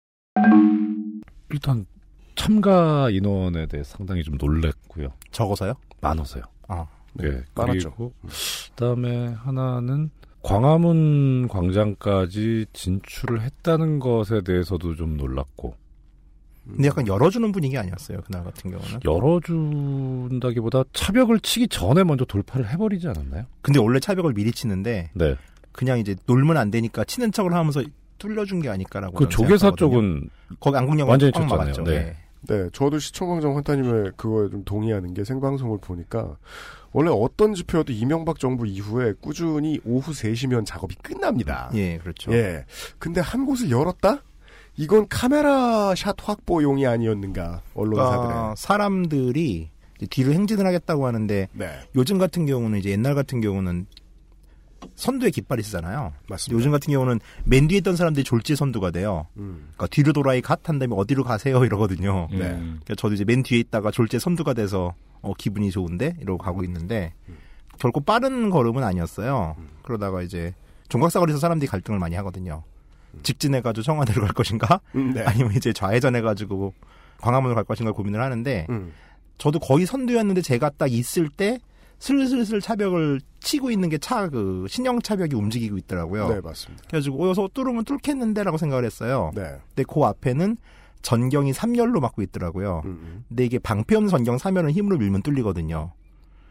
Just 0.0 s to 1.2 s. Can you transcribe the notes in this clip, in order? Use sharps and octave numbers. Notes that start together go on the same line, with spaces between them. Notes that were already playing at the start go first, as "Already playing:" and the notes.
G#3
A3
D#4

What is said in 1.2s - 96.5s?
일단 참가 인원에 대해 상당히 좀 놀랬고요. 적어서요? 많아서요. 아, 예. 많았죠. 그리고 그다음에 하나는 광화문 광장까지 진출을 했다는 것에 대해서도 좀 놀랐고 근데 약간 열어주는 분위기 아니었어요? 그날 같은 경우는? 열어준다기보다 차벽을 치기 전에 먼저 돌파를 해버리지 않았나요? 근데 원래 차벽을 미리 치는데 네. 그냥 이제 놀면 안 되니까 치는 척을 하면서 뚫려준 게 아닐까라고. 그 조계사. 쪽은 거기 안국영은 완전히 꽉 쳤잖아요. 막았죠. 네. 네, 저도 시청광장 환타님의 그거에 좀 동의하는 게 생방송을 보니까 원래 어떤 집회여도 이명박 정부 이후에 꾸준히 오후 3시면 작업이 끝납니다. 예, 그렇죠. 예. 근데 한 곳을 열었다? 이건 카메라 샷 확보용이 아니었는가, 언론사들의. 그러니까 사람들이 뒤로 행진을 하겠다고 하는데 네. 요즘 같은 경우는 이제 옛날 같은 경우는 선두에 깃발이 쓰잖아요. 맞습니다. 요즘 같은 경우는 맨 뒤에 있던 사람들이 졸지 선두가 돼요. 음. 그러니까 뒤로 돌아이 갓한 다음에 어디로 가세요 이러거든요. 음. 네. 그러니까 저도 이제 맨 뒤에 있다가 졸제 선두가 돼서 어, 기분이 좋은데 이러고 가고 있는데 결코 빠른 걸음은 아니었어요. 그러다가 이제 종각사거리에서 사람들이 갈등을 많이 하거든요. 직진해가지고 청와대로 갈 것인가? 음, 네. 아니면 이제 좌회전해가지고 광화문으로 갈 것인가 고민을 하는데 음. 저도 거의 선두였는데 제가 딱 있을 때 슬슬슬 차벽을 치고 있는 게 차 그 신형 차벽이 움직이고 있더라고요. 네, 맞습니다. 그래가지고 어, 여기서 뚫으면 뚫겠는데라고 생각을 했어요. 네. 근데 그 앞에는 전경이 3열로 막고 있더라고요. 음. 근데 이게 방패 없는 전경 3열은 힘으로 밀면 뚫리거든요.